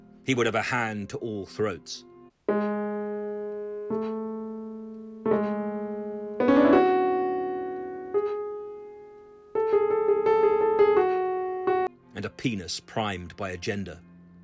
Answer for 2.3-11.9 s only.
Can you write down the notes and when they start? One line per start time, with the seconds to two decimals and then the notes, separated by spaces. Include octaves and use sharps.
2.49 G#3
3.90 A3
5.26 A3
5.31 G#3
6.40 B3
6.48 C#4
6.56 D4
6.65 E4
6.73 F#4
8.14 G#4
9.55 A4
9.73 G#4
9.90 A4
10.08 G#4
10.26 A4
10.43 G#4
10.61 A4
10.79 G#4
10.97 F#4
11.67 F#4